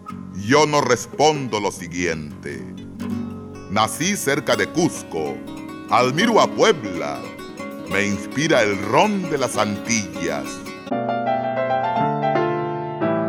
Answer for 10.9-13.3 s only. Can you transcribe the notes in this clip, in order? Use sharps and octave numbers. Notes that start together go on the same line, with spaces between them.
B2 A3 D5 F5
D5 F5
E5 G5
E5 G5
C5 E5
E5 G5
F5 A5
D3 A3 F5 A5
E5 G5
F4 A4
A2 E3 G3 E4 G4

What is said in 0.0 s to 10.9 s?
Yo no respondo lo siguiente. Nací cerca de Cusco, admiro a Puebla, me inspira el ron de las Antillas,